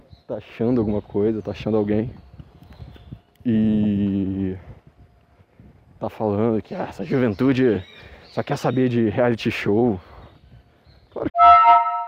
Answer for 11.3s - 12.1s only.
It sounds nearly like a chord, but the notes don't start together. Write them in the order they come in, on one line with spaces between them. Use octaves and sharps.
F5 E6 A#5